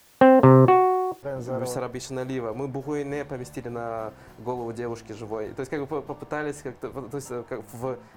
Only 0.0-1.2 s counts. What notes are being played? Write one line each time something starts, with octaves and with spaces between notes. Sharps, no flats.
C4
C3
F#4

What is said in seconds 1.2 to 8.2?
Бисара Налива. Мы Бугуине поместили на голову девушки живой. То есть как бы по- попытались как-то, то есть э, как в